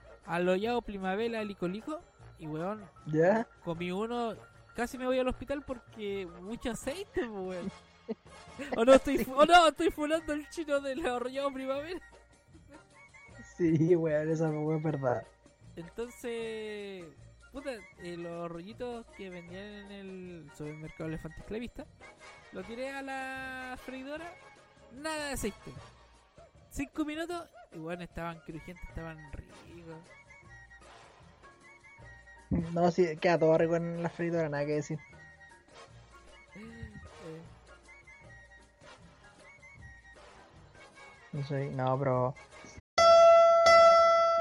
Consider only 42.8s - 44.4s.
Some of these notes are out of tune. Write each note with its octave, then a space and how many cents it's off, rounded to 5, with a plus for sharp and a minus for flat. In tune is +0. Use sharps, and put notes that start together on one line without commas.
E5 +30
E5 +25